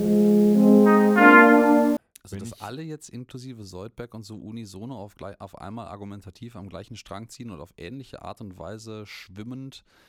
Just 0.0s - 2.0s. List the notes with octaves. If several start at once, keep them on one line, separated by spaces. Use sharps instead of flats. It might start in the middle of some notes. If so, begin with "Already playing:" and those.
Already playing: F3 G#3
G#3 C4
D#4
A#3 D4 F4
A#3 D4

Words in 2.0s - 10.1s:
Also, dass ich- alle jetzt inklusive Soldberg und so unisono auf, auf einmal argumentativ am gleichen Strang ziehen und auf ähnliche Art und Weise schwimmend